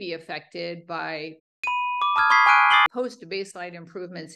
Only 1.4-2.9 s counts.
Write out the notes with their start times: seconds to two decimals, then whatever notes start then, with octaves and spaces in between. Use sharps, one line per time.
1.64 B5 D#7
2.02 D6
2.16 A5 D#6 F6 G#6
2.30 B5 C#6 D#6 G#6 B6 C7
2.46 G#5 C#6 F6 F#6 D7 D#7
2.70 D6 D#6 A6 C7 F#7 G7